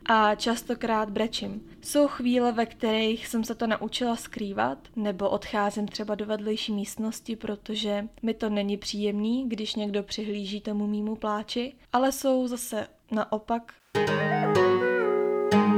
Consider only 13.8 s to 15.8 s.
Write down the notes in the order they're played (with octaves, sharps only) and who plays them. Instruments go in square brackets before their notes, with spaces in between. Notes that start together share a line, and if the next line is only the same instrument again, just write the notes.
[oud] D#3 G#3
[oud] D#3 G#3 [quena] C#5
[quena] D#5
F#5
G#4
[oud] F#3 B3 [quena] F#4
[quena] B4
G#4
[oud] D#3 G#3